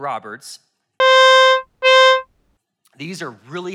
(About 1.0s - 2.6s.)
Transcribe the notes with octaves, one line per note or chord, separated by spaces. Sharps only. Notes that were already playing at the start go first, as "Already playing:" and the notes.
Already playing: C5
C5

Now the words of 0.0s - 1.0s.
Roberts.